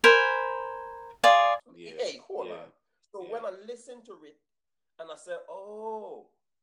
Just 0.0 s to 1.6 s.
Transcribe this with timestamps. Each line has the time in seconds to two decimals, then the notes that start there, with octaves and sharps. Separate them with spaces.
0.04 A#4 C5 G#5 B5
1.24 F4 G#4 D5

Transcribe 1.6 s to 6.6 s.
Yeah, Hey, hold yeah, on. So yeah. when I listen to it, and I said, "Oh,